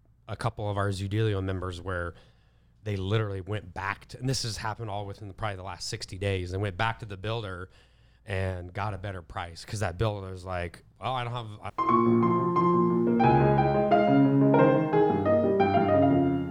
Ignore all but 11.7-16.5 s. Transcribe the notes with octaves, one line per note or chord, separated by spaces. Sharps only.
C6
A#2 C#6
A#1
F3 C6
F3
F3 C6
A#2
A#2
A#3
G5
C#2 G#5
G#3
G#3 G5
G#3
G#3 F5
C#3
C#3
G#3
A#4
D#3 C5
D#3
D#3 G#4
G2
A#3 D#5
G3
G2 G5
G2 F5
C#3 D#5
F5
F2